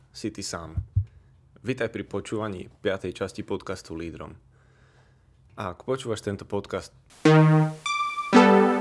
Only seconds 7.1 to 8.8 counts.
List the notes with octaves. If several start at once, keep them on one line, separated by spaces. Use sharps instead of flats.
D#3
D6
G3 B3 A4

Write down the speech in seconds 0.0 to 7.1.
si ty sám. Vítaj pri počúvaní 5. časti podcastu Lídrom. Ak počúvaš tento podcast